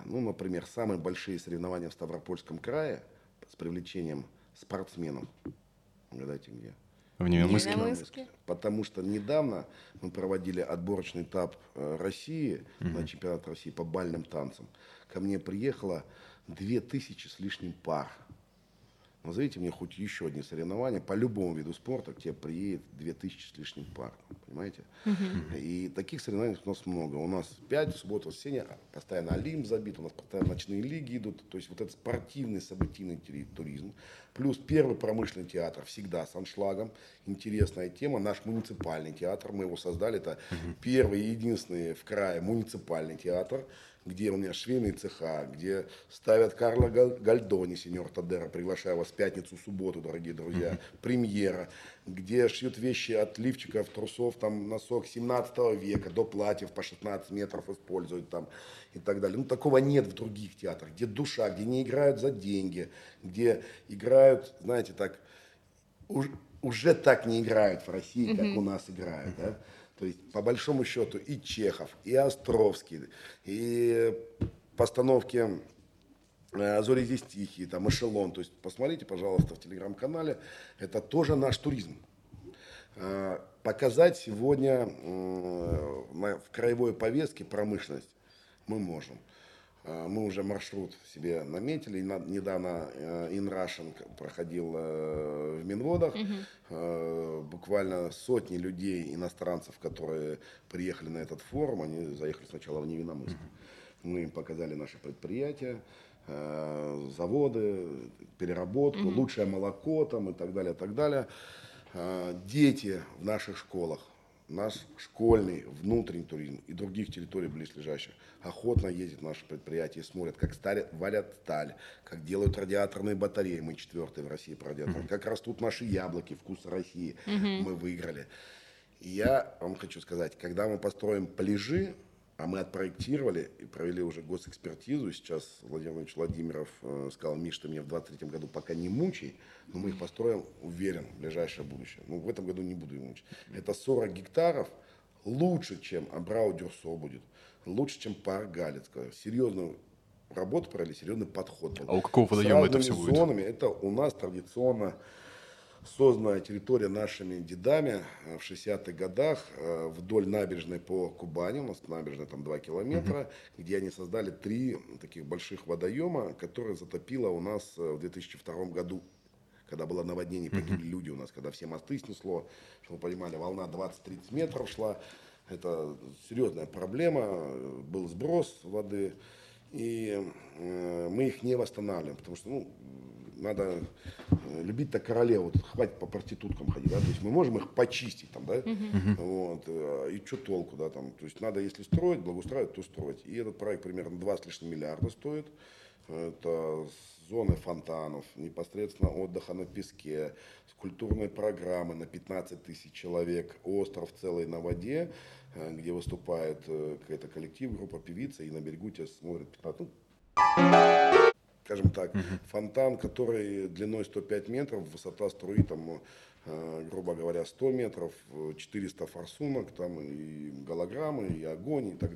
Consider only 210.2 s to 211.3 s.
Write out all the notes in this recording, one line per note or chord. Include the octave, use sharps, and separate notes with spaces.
G#5 A5 B5 D6
F3 C#4
G#4 D5 E5 F#5 G5
F#4 G4 A4 A#4